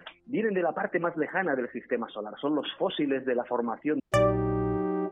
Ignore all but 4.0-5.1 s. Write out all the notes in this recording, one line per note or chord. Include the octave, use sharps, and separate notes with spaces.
A#1 F#3 D#4 G4 D5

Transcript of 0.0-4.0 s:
vienen de la parte más lejana del sistema solar, son los fósiles de la formación